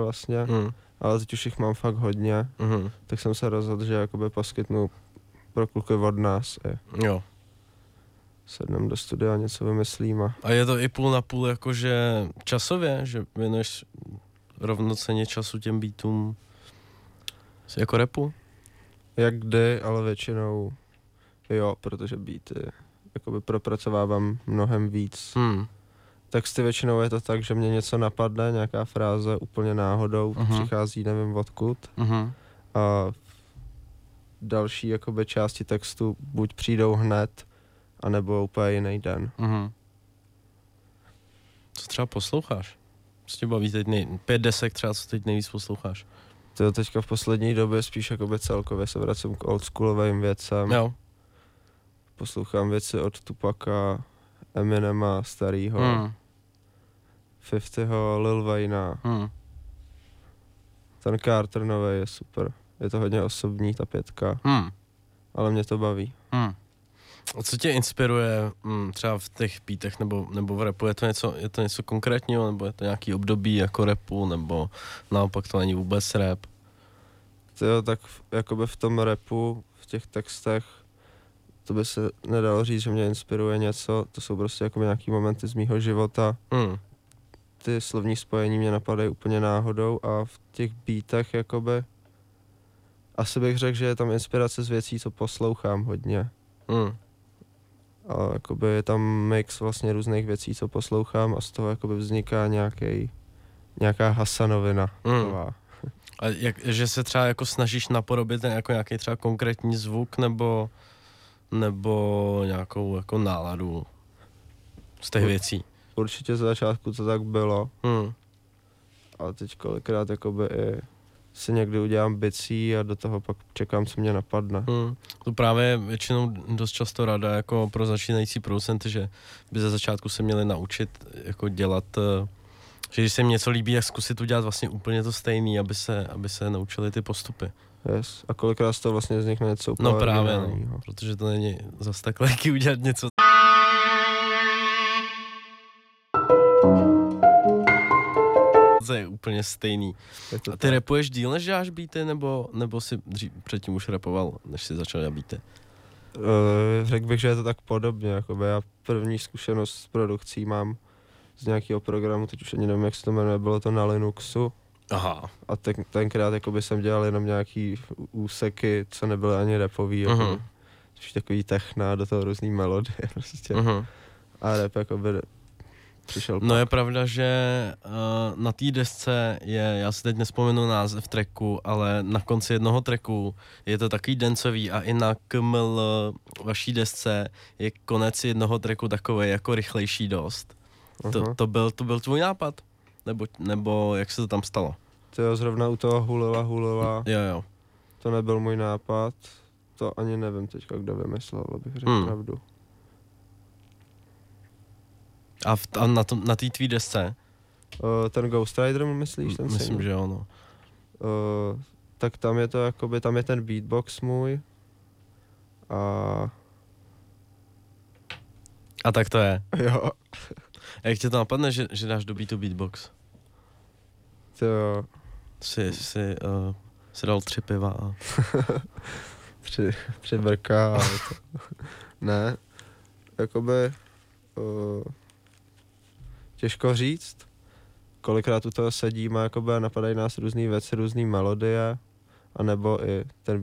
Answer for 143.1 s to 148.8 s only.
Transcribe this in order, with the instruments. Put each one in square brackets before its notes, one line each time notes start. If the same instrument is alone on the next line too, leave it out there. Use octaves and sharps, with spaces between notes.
[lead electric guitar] A3 [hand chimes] D#6 F#6
[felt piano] E6
B4
F#2
D#4
F5
G#3
C7
C6
A4
C5
A4